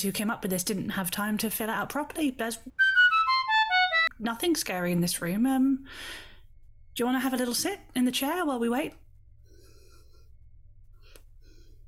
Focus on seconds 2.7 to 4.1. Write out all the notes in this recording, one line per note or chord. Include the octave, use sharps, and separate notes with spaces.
G6
F#6
E6
C6
A5
F#5
E5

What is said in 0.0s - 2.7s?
who came up with this didn't have time to fill it out properly. There's